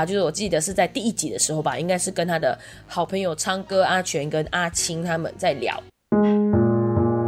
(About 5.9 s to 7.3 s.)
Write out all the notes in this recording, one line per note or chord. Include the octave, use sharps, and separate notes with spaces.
G#3
A#2
A#2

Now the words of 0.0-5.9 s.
就是我记得是在第一集的时候吧，应该是跟他的好朋友昌哥、阿全跟阿青他们在聊。